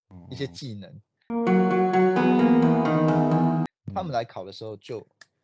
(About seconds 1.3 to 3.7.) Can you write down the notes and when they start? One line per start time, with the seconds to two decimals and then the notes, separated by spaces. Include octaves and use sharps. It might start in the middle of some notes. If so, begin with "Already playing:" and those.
Already playing: A#3 A#4
1.47 F#3
1.71 F#3
1.93 F#3
2.16 E2 B3 B4
2.39 A#3
2.62 E2
2.85 D#3
3.08 E2
3.31 E2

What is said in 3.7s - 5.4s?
他们嗯来考的时候就